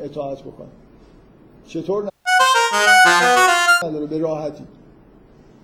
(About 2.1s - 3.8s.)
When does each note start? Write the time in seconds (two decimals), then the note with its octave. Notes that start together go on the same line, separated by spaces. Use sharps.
2.27 F#5
2.40 C5
2.55 A#4
2.73 G#3
2.87 F#5
3.05 F3
3.21 B3
3.36 F#4
3.48 F4
3.68 F6